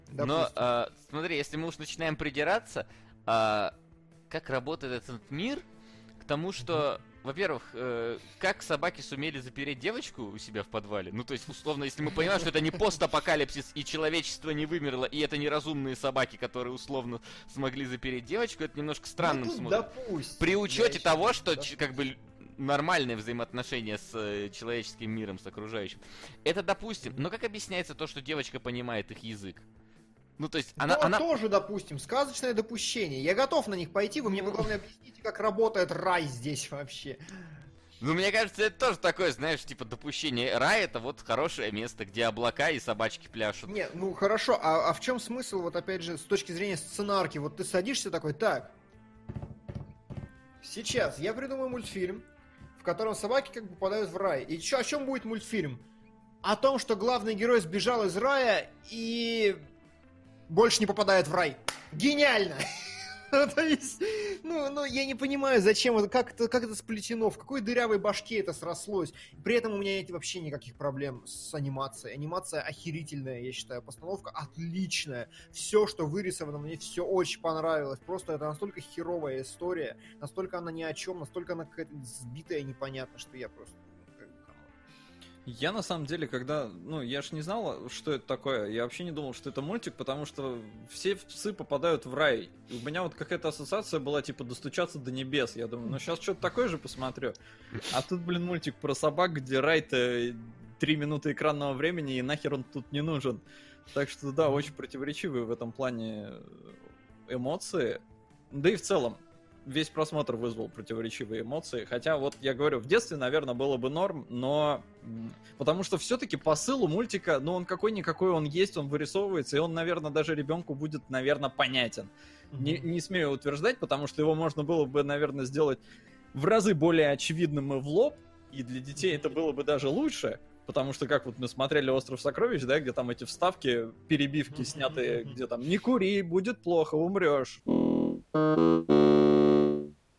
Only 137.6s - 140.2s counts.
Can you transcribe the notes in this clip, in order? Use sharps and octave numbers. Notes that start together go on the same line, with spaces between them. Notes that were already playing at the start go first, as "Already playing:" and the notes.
E1
D#3
E2
D2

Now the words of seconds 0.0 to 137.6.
допустим. Но, а, смотри, если мы уж начинаем придираться, а, как работает этот мир, к тому, что во-первых, э, как собаки сумели запереть девочку у себя в подвале? Ну, то есть, условно, если мы понимаем, что это не постапокалипсис, и человечество не вымерло, и это неразумные собаки, которые условно смогли запереть девочку, это немножко странным ну, смотрит. Допустим. При учете того, что, допустим. как бы, нормальные взаимоотношения с э, человеческим миром, с окружающим. Это допустим. Но как объясняется то, что девочка понимает их язык? Ну, то есть, она, она... тоже, допустим, сказочное допущение. Я готов на них пойти, вы мне, главное, объясните, как работает рай здесь вообще. Ну, мне кажется, это тоже такое, знаешь, типа допущение. Рай это вот хорошее место, где облака и собачки пляшут. Не, ну хорошо, а, а в чем смысл, вот опять же, с точки зрения сценарки? Вот ты садишься такой, так, сейчас я придумаю мультфильм, в котором собаки как бы попадают в рай. И чё, о чем будет мультфильм? О том, что главный герой сбежал из рая и больше не попадает в рай. Гениально! То есть, ну, ну, я не понимаю, зачем это, как это, как это сплетено, в какой дырявой башке это срослось. При этом у меня нет вообще никаких проблем с анимацией. Анимация охерительная, я считаю, постановка отличная. Все, что вырисовано, мне все очень понравилось. Просто это настолько херовая история, настолько она ни о чем, настолько она какая-то сбитая, непонятно, что я просто я на самом деле, когда, ну, я ж не знал, что это такое, я вообще не думал, что это мультик, потому что все псы попадают в рай. И у меня вот какая-то ассоциация была, типа, достучаться до небес. Я думаю, ну сейчас что-то такое же посмотрю. А тут, блин, мультик про собак, где рай-то три минуты экранного времени, и нахер он тут не нужен. Так что, да, очень противоречивые в этом плане эмоции. Да и в целом, весь просмотр вызвал противоречивые эмоции. Хотя, вот я говорю, в детстве, наверное, было бы норм, но... Потому что все-таки посыл у мультика, ну, он какой-никакой, он есть, он вырисовывается, и он, наверное, даже ребенку будет, наверное, понятен. Mm-hmm. Не, не смею утверждать, потому что его можно было бы, наверное, сделать в разы более очевидным и в лоб, и для детей это было бы даже лучше, Потому что, как вот мы смотрели «Остров сокровищ», да, где там эти вставки, перебивки снятые, где там «Не кури, будет плохо, умрешь,